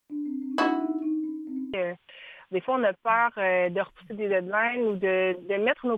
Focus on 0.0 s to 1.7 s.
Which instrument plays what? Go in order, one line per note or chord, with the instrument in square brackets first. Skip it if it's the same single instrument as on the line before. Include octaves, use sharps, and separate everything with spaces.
[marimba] D4
C4
C4
D#4
[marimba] D4 [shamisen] E4 F#4
[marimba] D#4
D#4
C#4
C4
C#4